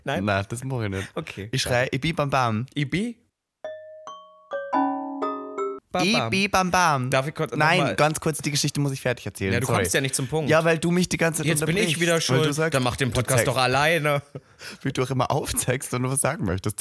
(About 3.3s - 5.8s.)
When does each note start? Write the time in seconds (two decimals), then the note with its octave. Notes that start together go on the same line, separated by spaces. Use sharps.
3.64 D#5
4.07 C#6
4.51 C#5 D6
4.73 C#4 D#4 D#5 G#5 A5 B5
5.22 F#4 G#4 D#5 A#5 D#6
5.58 G4 E6